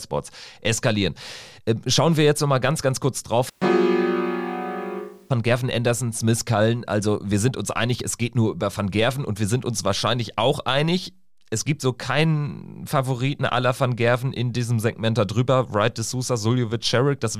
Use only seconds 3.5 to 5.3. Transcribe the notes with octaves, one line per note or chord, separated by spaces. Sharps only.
F#3 G3 B3 F4 G#4